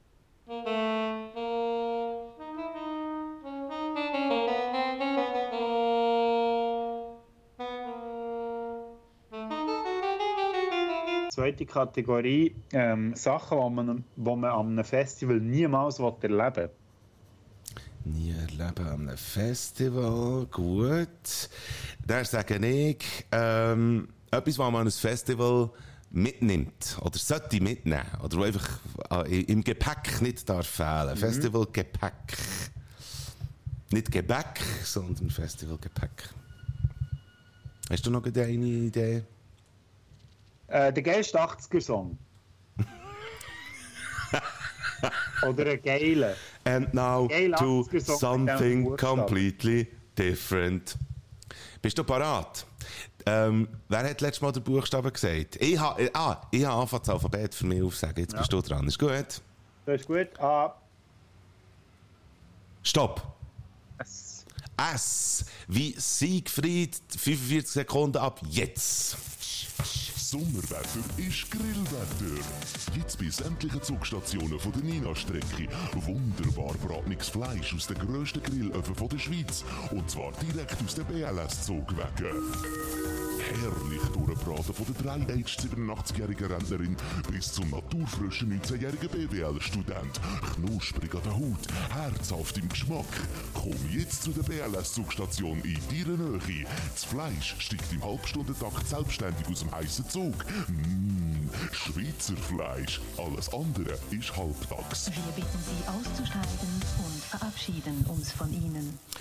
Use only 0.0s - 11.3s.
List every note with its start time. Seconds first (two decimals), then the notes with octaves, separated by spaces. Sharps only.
0.49 A#3
0.66 A3
1.36 A#3
2.39 D#4
2.57 E4
2.74 D#4
3.43 C#4
3.69 D#4
3.96 D4
4.13 C#4
4.30 A#3
4.47 B3
4.73 C4
5.00 C#4
5.16 B3
5.34 B3
5.51 A#3
7.60 B3
7.85 A#3
9.32 A3
9.50 D#4
9.67 A4
9.85 F#4
10.02 G4
10.19 G#4
10.37 G4
10.53 F#4
10.71 F4
10.89 E4
11.06 F4